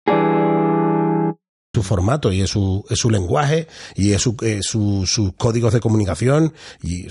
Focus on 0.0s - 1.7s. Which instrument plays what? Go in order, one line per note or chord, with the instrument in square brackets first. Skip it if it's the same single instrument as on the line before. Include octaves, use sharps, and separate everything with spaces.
[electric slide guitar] E3 G3 C#4 D4 F#4 G#4